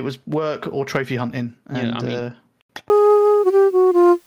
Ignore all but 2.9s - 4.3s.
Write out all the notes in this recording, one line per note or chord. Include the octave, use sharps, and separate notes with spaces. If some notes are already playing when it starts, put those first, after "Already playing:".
Already playing: G#4
F#4
G4
F#4
F4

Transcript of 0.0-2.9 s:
was work or trophy hunting. Yeah, And I mean- uh,